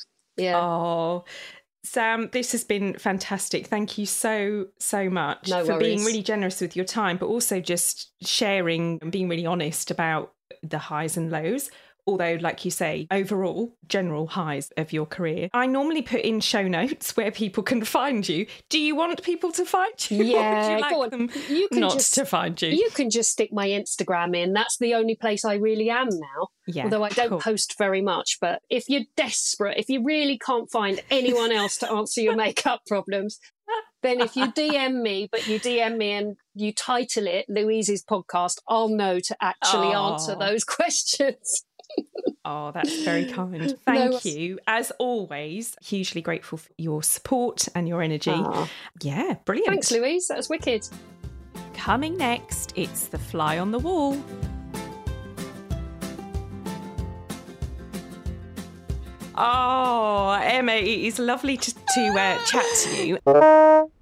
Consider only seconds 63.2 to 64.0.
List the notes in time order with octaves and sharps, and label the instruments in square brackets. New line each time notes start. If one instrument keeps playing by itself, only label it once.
[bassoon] C#3
D3
D#4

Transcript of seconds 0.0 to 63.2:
Yeah. Oh, Sam, this has been fantastic. Thank you so, so much no for being really generous with your time, but also just sharing and being really honest about the highs and lows although, like you say, overall, general highs of your career. I normally put in show notes where people can find you. Do you want people to find you? Yeah, you like go on. You can not just, to find you. You can just stick my Instagram in. That's the only place I really am now. Yeah, Although I don't cool. post very much. But if you're desperate, if you really can't find anyone else to answer your makeup problems, then if you DM me, but you DM me and you title it Louise's podcast, I'll know to actually oh. answer those questions oh, that's very kind. Thank no, you. As always, hugely grateful for your support and your energy. Yeah, brilliant. Thanks, Louise. That was wicked. Coming next, it's the fly on the wall. Oh, Emma, it is lovely to, to uh, chat to you.